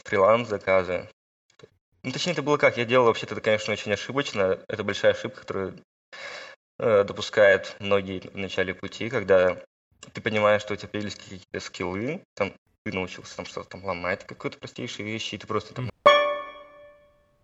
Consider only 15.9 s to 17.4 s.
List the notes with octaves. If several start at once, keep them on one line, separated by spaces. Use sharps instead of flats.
D5 C#6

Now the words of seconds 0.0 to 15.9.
фриланс-заказы. Ну, точнее, это было как, я делал вообще-то это, конечно, очень ошибочно. Это большая ошибка, которую э, допускают многие в начале пути, когда ты понимаешь, что у тебя появились какие-то скиллы, там ты научился там что-то там ломать, какие-то простейшие вещи, и ты просто там mm-hmm.